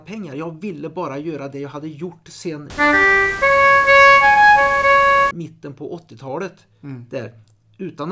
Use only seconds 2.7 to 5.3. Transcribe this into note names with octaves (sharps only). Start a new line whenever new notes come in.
D4
G4
C#5
C#5
G#5
G#5
C#5
C#5